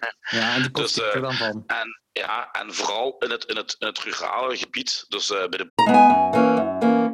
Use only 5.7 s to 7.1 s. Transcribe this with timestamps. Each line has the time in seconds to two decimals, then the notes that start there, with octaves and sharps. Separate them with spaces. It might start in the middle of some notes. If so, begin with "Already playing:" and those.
5.79 A#5
5.86 G#3 B3
5.94 G#5
6.10 F#2
6.33 E3 A#3 C#4
6.57 F#2
6.81 E3 A#3 C#4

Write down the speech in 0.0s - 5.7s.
ja en die kost dus, uh, dan van. En, ja, en vooral in het, in het, in het rurale gebied, dus bij de